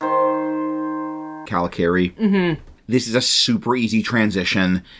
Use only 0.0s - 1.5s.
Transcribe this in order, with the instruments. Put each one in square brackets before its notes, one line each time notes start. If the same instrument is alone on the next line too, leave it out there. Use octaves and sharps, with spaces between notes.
[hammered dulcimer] D#3 C5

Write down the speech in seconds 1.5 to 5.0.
Kalakeri. Mm-hmm. This is a super easy transition,